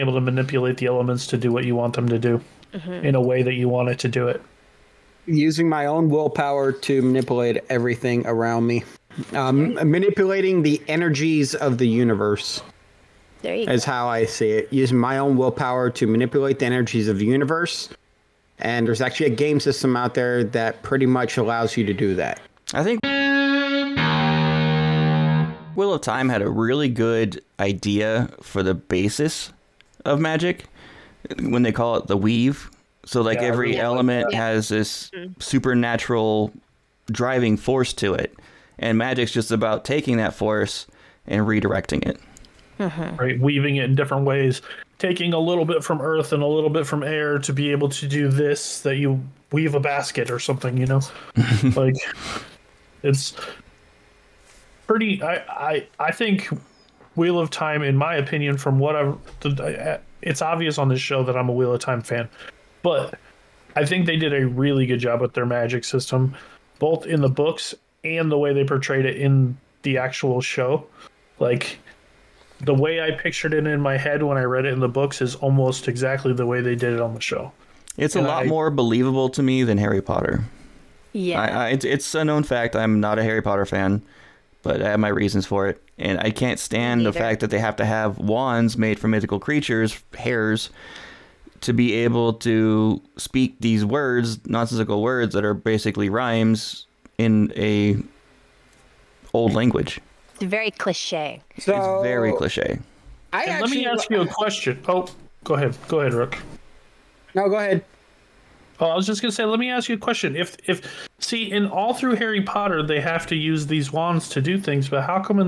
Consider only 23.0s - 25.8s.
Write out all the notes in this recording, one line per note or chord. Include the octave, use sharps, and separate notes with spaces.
C#4
D#2